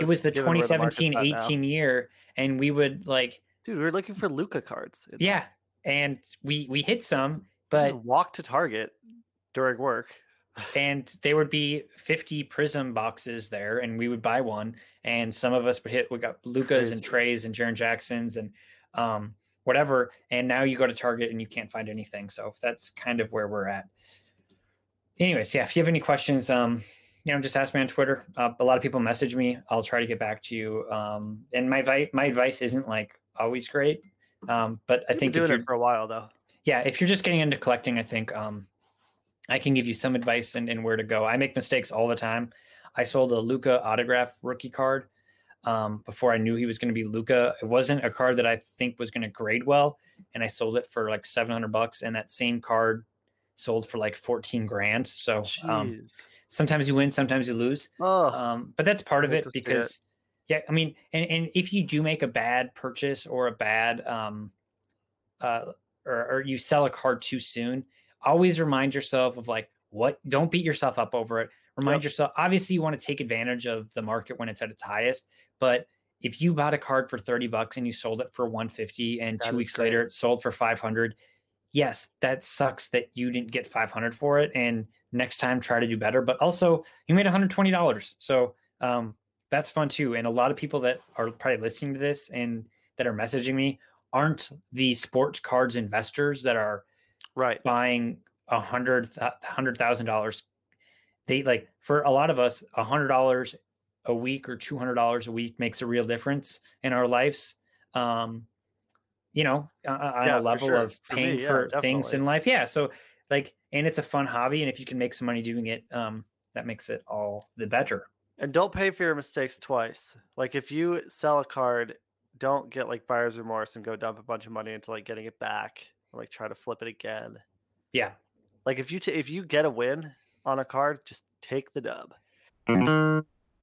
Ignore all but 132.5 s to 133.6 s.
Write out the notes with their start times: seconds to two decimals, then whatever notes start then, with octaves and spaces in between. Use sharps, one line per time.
132.69 A#2
132.75 F#2
132.81 B2
132.87 D#3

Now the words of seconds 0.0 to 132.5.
It was the given where market's 2017 at now. 18 year, and we would like Dude, we were looking for Luka cards. Yeah, and we we hit some, but walk to Target during work. and there would be 50 prism boxes there and we would buy one and some of us would hit we got Lukas and trays and Jaren jacksons and um whatever and now you go to target and you can't find anything so that's kind of where we're at anyways yeah if you have any questions um you know just ask me on twitter uh, a lot of people message me i'll try to get back to you um and my vi- my advice isn't like always great um but i think doing you're it for a while though. yeah, if you're just getting into collecting, I think um, I can give you some advice and, and where to go. I make mistakes all the time. I sold a Luka autograph rookie card um, before I knew he was going to be Luka. It wasn't a card that I think was going to grade well, and I sold it for like 700 bucks. And that same card sold for like 14 grand. So um, sometimes you win, sometimes you lose. oh, Um, but that's part of it because, yeah, I mean, and, and if you do make a bad purchase or a bad, um, uh, or, or you sell a card too soon, always remind yourself of like, what, don't beat yourself up over it. Remind Yep. yourself, obviously, you want to take advantage of the market when it's at its highest, but if you bought a card for 30 bucks and you sold it for 150 and That two weeks great. later it sold for 500, yes, that sucks that you didn't get 500 for it. And next time try to do better. But also, you made $120. So um, that's fun too. And a lot of people that are probably listening to this and that are messaging me aren't the sports cards investors that are right. buying a hundred hundred thousand dollars. They like for a lot of us, a hundred dollars a week or two hundred dollars a week makes a real difference in our lives. Um, you know, uh, on Yeah, a level sure. of For paying me, yeah, for things definitely. in life. Yeah. So like, and it's a fun hobby, and if you can make some money doing it, um, that makes it all the better. And don't pay for your mistakes twice. Like if you sell a card, don't get like buyer's remorse and go dump a bunch of money into like getting it back or like try to flip it again. Yeah. Like if you t- if you get a win on a card, just take the dub.